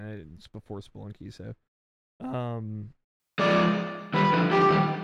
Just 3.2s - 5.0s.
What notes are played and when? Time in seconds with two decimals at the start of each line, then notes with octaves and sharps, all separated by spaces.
3.39 F3 G#3 D5
4.14 D#3 G3 B4
4.33 D3 F3
4.51 D3 F3 G4
4.70 D#3 G3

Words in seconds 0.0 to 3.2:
I, it's before Spelunky, so um,